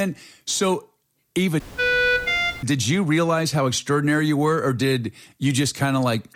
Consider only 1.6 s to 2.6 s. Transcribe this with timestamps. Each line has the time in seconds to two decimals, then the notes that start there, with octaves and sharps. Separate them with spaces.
1.78 B4
2.27 F5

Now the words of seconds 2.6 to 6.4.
did you realize how extraordinary you were or did you just kind of like,